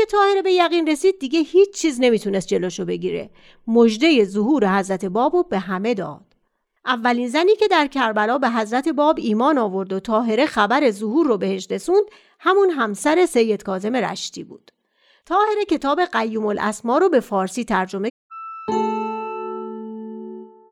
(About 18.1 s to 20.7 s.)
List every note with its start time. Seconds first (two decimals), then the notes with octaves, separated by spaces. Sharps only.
18.31 E6
18.68 A3 F#4 A4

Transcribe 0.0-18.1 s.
طاهره به یقین رسید دیگه هیچ چیز نمی‌تونست جلوشو بگیره. مژده ظهور حضرت باب رو به همه داد. اولین زنی که در کربلا به حضرت باب ایمان آورد و طاهره خبر ظهور رو بهش رسوند همون همسر سید کاظم رشتی بود. طاهره کتاب قیوم الاسما رو به فارسی ترجمه